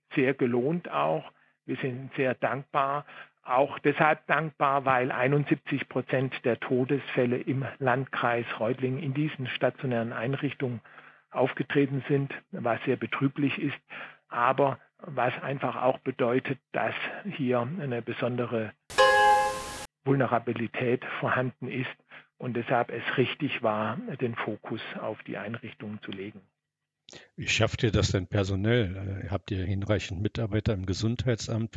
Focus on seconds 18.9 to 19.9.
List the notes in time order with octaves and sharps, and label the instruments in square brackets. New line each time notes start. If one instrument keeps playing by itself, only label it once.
[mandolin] G#4 C5